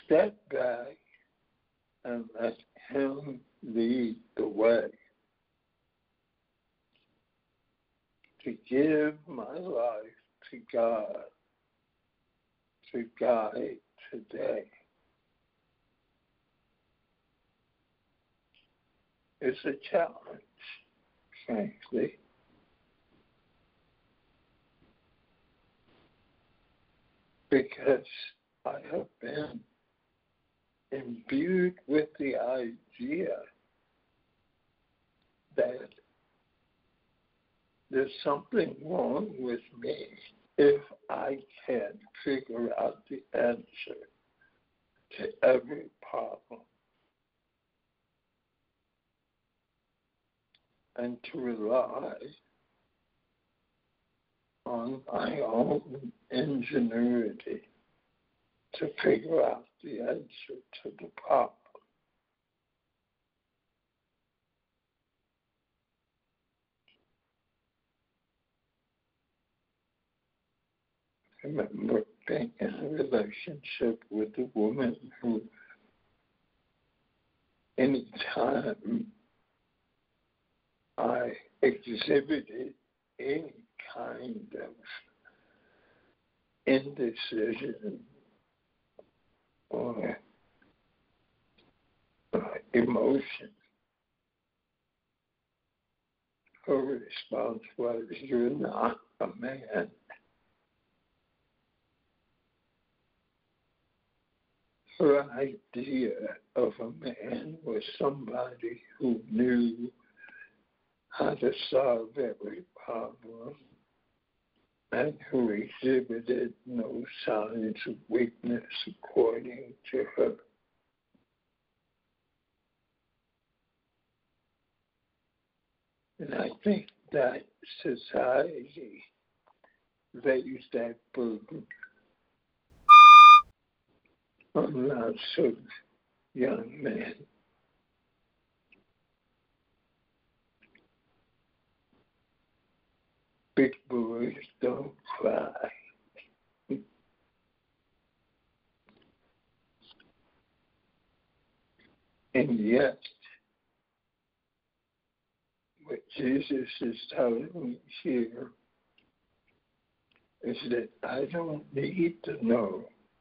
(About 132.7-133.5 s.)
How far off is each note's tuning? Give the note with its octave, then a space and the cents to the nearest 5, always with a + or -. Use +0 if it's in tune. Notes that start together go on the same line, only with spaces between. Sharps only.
D6 +45